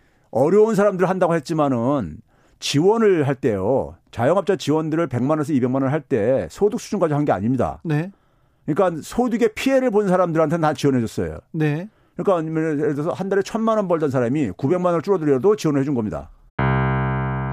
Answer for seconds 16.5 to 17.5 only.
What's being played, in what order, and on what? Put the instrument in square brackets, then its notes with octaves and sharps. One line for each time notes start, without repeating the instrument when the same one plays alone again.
[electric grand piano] C2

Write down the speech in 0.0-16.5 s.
어려운 사람들 한다고 했지만은 지원을 할 때요. 자영업자 지원들을 100만 원에서 200만 원 할 때 소득 수준까지 한 게 아닙니다. 네. 그러니까 소득의 피해를 본 사람들한테는 다 지원해 줬어요. 네. 그러니까 예를 들어서 한 달에 천만 원 벌던 사람이 900만 원을 줄어들여도 지원을 해준 겁니다.